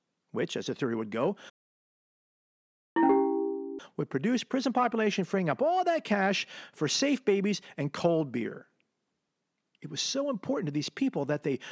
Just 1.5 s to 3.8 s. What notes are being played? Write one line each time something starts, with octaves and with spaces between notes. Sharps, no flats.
E4
C#4
G4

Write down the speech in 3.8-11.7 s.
would produce prison population freeing up all that cash for safe babies and cold beer. It was so important to these people that they